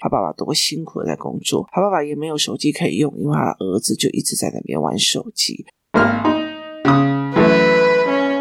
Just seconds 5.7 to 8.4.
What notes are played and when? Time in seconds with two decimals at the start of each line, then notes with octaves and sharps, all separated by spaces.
5.94 G#1 A#3 F6
6.25 D#4
6.85 C#3 D#6
7.36 F#2 E3 A3 B4
8.09 C#4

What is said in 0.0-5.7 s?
他爸爸多辛苦的在工作，他爸爸也没有手机可以用，因为他儿子就一直在那边玩手机。